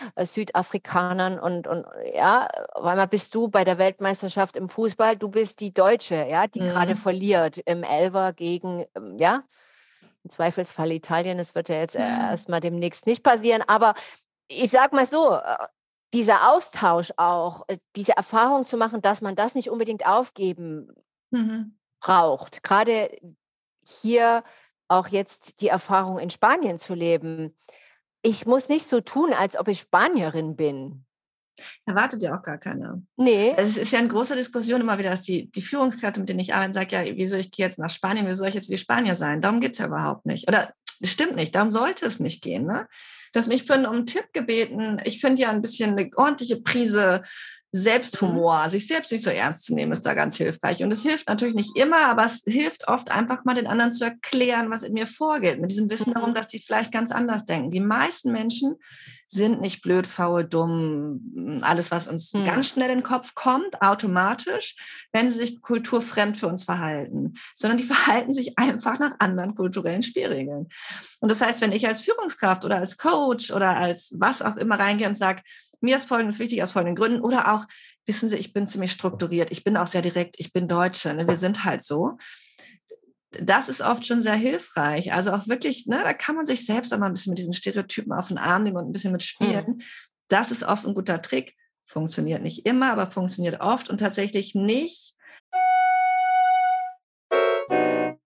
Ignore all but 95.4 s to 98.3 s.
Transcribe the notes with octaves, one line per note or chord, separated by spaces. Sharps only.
F#5
F#4 A4 A#4 C5 C#5 E5
C3 F#3 B3 D4 D#4 F#4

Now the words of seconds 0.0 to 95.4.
äh, Südafrikanern und, und ja, weil mal bist du bei der Weltmeisterschaft im Fußball, du bist die Deutsche, ja, die mhm. gerade verliert im Elver gegen, ähm, ja, im Zweifelsfall Italien. Das wird ja jetzt mhm. erstmal demnächst nicht passieren, aber ich sag mal so, äh, dieser Austausch auch, äh, diese Erfahrung zu machen, dass man das nicht unbedingt aufgeben mhm. braucht. Gerade hier auch jetzt die Erfahrung in Spanien zu leben ich muss nicht so tun, als ob ich Spanierin bin. Erwartet ja auch gar keiner. Nee. Es ist ja eine große Diskussion immer wieder, dass die, die Führungskräfte, mit denen ich arbeite, sagen, ja, wieso ich gehe jetzt nach Spanien, wieso soll ich jetzt wie die Spanier sein? Darum geht's ja überhaupt nicht. Oder stimmt nicht, darum sollte es nicht gehen. Ne? Du hast mich für einen, um einen Tipp gebeten. Ich finde ja ein bisschen eine ordentliche Prise Selbsthumor, mhm. sich selbst nicht so ernst zu nehmen, ist da ganz hilfreich. Und es hilft natürlich nicht immer, aber es hilft oft einfach mal den anderen zu erklären, was in mir vorgeht, mit diesem Wissen darum, mhm. dass sie vielleicht ganz anders denken. Die meisten Menschen sind nicht blöd, faul, dumm, alles, was uns mhm. ganz schnell in den Kopf kommt, automatisch, wenn sie sich kulturfremd für uns verhalten, sondern die verhalten sich einfach nach anderen kulturellen Spielregeln. Und das heißt, wenn ich als Führungskraft oder als Coach oder als was auch immer reingehe und sage, mir ist Folgendes wichtig aus folgenden Gründen. Oder auch, wissen Sie, ich bin ziemlich strukturiert, ich bin auch sehr direkt, ich bin Deutsche, ne? wir sind halt so. Das ist oft schon sehr hilfreich. Also auch wirklich, ne, da kann man sich selbst auch mal ein bisschen mit diesen Stereotypen auf den Arm nehmen und ein bisschen mitspielen. Mhm. Das ist oft ein guter Trick. Funktioniert nicht immer, aber funktioniert oft und tatsächlich nicht